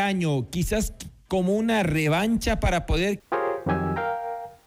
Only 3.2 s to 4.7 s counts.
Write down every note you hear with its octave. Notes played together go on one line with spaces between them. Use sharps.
F4 G4 G#4 A#4 C5 C#5
F2 D#3 F#3 G4 G#5 E6
A#4 F5 G5 A#5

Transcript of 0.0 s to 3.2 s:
año? Quizás como una revancha para poder